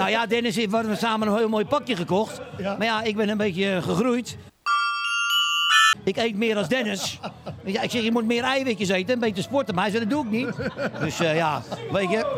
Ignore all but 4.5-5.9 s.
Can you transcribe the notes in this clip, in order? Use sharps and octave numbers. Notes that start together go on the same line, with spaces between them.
D6 F6
F7
F#7
E6 F#6 A6 D#7 F7 G7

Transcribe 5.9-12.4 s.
Ik eet meer als Dennis. Ja, ik zeg, je moet meer eiwitjes eten, een beetje sporten. Maar hij zei, dat doe ik niet. Dus eh, ja, weet je.